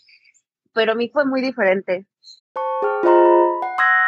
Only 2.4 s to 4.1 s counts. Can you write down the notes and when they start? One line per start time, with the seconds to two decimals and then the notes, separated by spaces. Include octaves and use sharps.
2.56 C5 A5 C#6
2.82 G#4 G5 F6
3.03 F4 G#4 C5 D#5 A#5 C6
3.25 B5
3.62 F#5
3.78 C6 D#6 E6 F#6 G#6 A#6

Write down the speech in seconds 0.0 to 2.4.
Pero a mí fue muy diferente.